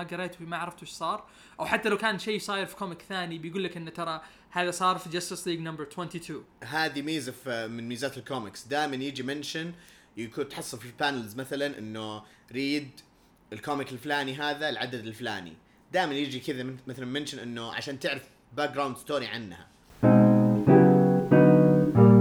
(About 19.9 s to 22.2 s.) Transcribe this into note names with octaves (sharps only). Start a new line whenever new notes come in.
B2 G#3 C4 D#4
C#3 F#3 B3 E4 G4
D3 F#3 B3 D#4
A#2 G3 A#3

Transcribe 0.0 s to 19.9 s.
قريت وما عرفت وش صار. أو حتى لو كان شيء صاير في comic ثاني بيقول لك انه ترى هذا صار في Justice League number 22 هذه ميزة من ميزات الكوميكس دائما يجي mention يكون تحصل في ال panels مثلا إنه read ال comic الفلاني هذا العدد الفلاني. دائما يجي كذا مثلا mention إنه عشان تعرف background story عنها